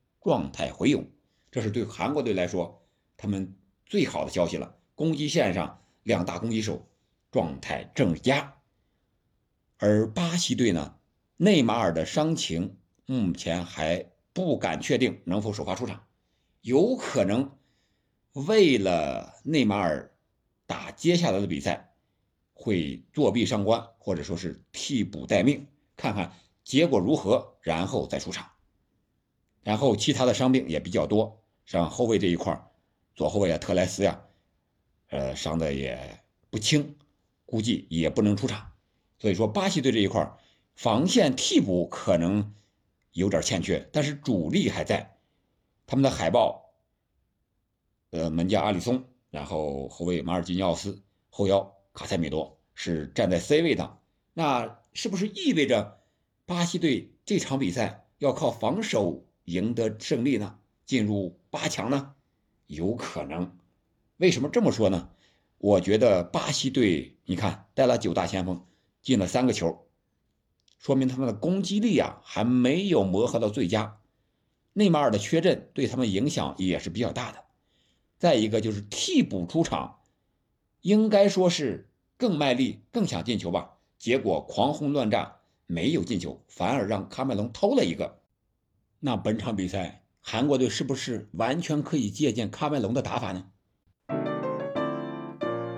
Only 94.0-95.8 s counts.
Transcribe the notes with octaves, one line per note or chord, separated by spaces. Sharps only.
C3 D#3 F#3 A3 D4 E5
D5
C5
C#5
D3 F3 A3 C4 E4 D5
A#2 F3 A#3 C#4 D5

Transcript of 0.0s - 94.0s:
状态回勇，这是对韩国队来说他们最好的消息了。攻击线上两大攻击手状态正佳，而巴西队呢，内马尔的伤情。目前还不敢确定能否首发出场，有可能为了内马尔打接下来的比赛会作弊上官，或者说是替补待命，看看结果如何，然后再出场。然后其他的伤病也比较多，像后卫这一块左后卫啊特莱斯呀，呃伤的也不轻，估计也不能出场。所以说巴西队这一块防线替补可能。有点欠缺，但是主力还在。他们的海豹，呃，门将阿里松，然后后卫马尔基尼奥斯，后腰卡塞米罗是站在 C 位的。那是不是意味着巴西队这场比赛要靠防守赢得胜利呢？进入八强呢？有可能。为什么这么说呢？我觉得巴西队，你看带了九大前锋，进了三个球。说明他们的攻击力啊还没有磨合到最佳，内马尔的缺阵对他们影响也是比较大的。再一个就是替补出场，应该说是更卖力、更想进球吧。结果狂轰乱炸，没有进球，反而让卡梅隆偷了一个。那本场比赛韩国队是不是完全可以借鉴卡梅隆的打法呢？